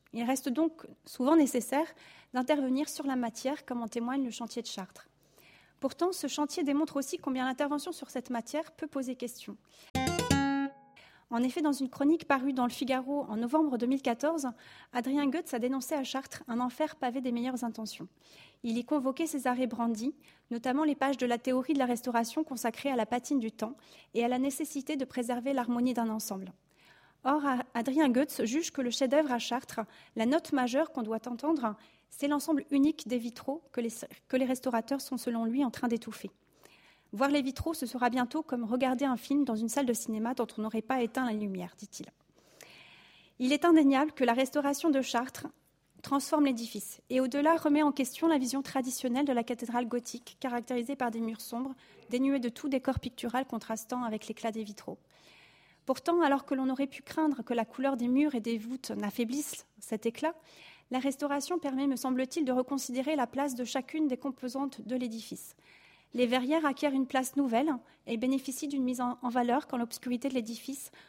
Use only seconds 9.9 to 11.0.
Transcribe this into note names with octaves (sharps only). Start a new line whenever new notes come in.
C4
F4
B4
C#4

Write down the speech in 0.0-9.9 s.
Il reste donc souvent nécessaire d'intervenir sur la matière, comme en témoigne le chantier de Chartres. Pourtant, ce chantier démontre aussi combien l'intervention sur cette matière peut poser question.